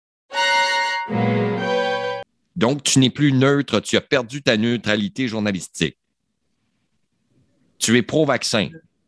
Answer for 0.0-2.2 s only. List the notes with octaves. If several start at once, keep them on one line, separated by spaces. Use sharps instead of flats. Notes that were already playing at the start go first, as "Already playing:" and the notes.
C#5 A#5 F#6 A#6 C7
A#2 F#3 G#3 A#3 B3
B4 C#5 G5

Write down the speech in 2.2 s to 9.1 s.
Donc, tu n'es plus neutre, tu as perdu ta neutralité journalistique. Tu es pro-vaccin.